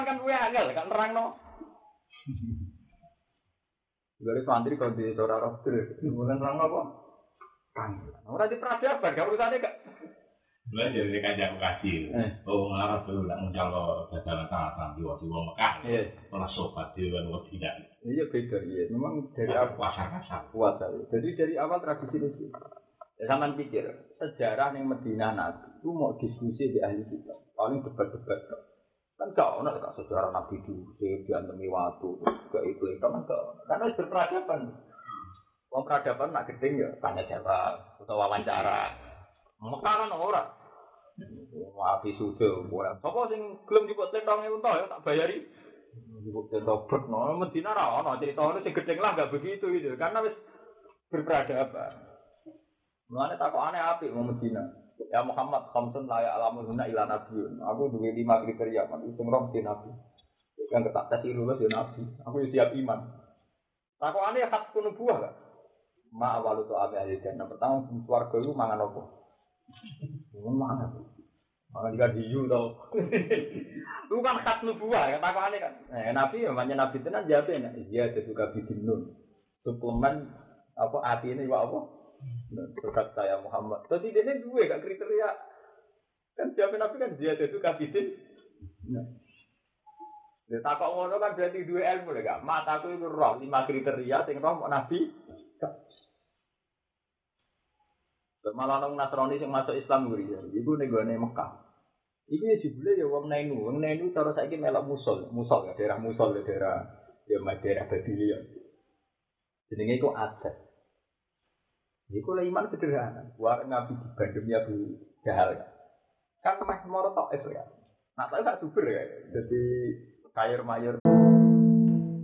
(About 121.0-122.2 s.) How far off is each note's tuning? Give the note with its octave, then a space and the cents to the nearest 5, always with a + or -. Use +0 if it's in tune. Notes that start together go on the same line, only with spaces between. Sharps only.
E3 +0 A3 +40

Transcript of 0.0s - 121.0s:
kan kuwi angel kan nerangno. Dari santri kalau di ora roh terus. Kemudian nerangno apa? Angel. Ora di peradaban, gak urusane gak. Mulai dari kajian kasih. Eh. Oh, ngarap dulu lah mencalo dagangan tangan di waktu wong Mekah. Iya. Orang sobat di luar waktu tidak. Iya beda iya. Memang dari awal pasar kasar. puasa. Jadi dari awal tradisi itu. Ya sama pikir, sejarah yang Medina Nabi itu mau diskusi di ahli kita. Paling debat-debat. Kan gak ono kak sejarah Nabi dulu, diantemi waktu, gak itu itu kan gak. Karena itu peradaban. Wong peradaban nak gedeng ya tanya jawab atau wawancara. Mekah kan ora. Wapi sudah, ora. Sopo sing gelem jupuk tentang itu ya tak bayari. Jupuk tentang bet, no Medina ra ono cerita ono sing gedeng lah gak begitu itu, karena wis berperadaban. Mulane takok aneh api mau Medina. Ya Muhammad khamsun la ya'lamu hunna ila nabiyyun. Aku duwe lima kriteria kan sing roh di nabi. Yang ketak tes lulus ya nabi. Aku siap iman. Takok aneh hak kuno buah gak? Ma awalu tu abi ahli jannah. Pertama swarga itu mangan apa? Mangan. Mangan jika diyu tau. Itu kan hak nubuah, ya takok aneh kan. Eh, nabi ya banyak nabi tenan jawabnya. Iya, itu kabidin nun. Suplemen apa hati ini wa apa? Berkat saya Muhammad. Jadi dia ini dua gak kriteria. Kan siapa nabi kan dia itu kabidin. Dia takok ngono kan berarti dua ilmu deh gak. Mataku itu roh lima kriteria sing roh nabi. Malah nong Nasrani sing masuk Islam guri ya. Ibu negone Mekah. Iki ya jebule ya wong Nainu. Wong Nainu cara saiki melok musul, musul ya daerah musul ya daerah ya daerah Babilia. Jenenge iku adat. Iku lah iman sederhana. War ngabi di Bandung ya Bu Jahal ya. Kan meh moro tok ya. Nah, tapi gak super ya. Jadi kayur mayur